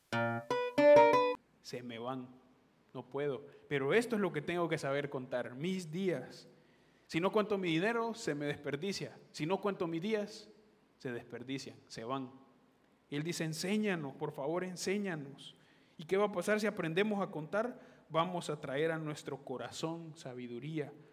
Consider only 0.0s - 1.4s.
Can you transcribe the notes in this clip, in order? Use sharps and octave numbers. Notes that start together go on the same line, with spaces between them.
A#2
B4
D4
A#4
B4